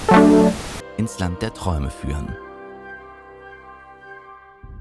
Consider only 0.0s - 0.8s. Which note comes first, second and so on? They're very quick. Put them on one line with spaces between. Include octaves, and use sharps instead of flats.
A4 F#3 A3 D4